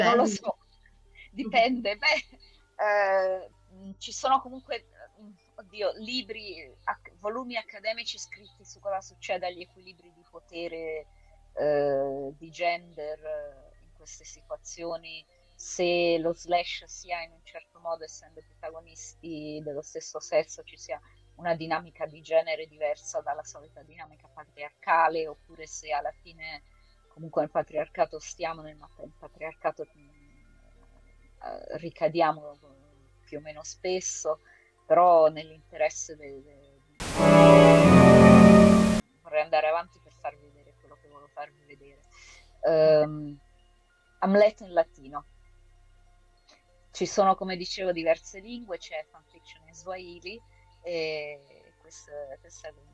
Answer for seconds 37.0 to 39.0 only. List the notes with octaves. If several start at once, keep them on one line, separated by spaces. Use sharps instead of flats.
E3 G3 D4 E4 G#4 C#5
F2 C3 F#3 A3 D5 D#5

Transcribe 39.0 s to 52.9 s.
vorrei andare avanti per farvi vedere quello che volevo farvi vedere. Um, Amleto in latino. Ci sono, come dicevo, diverse lingue, c'è fanfiction in Swahili e questo, questo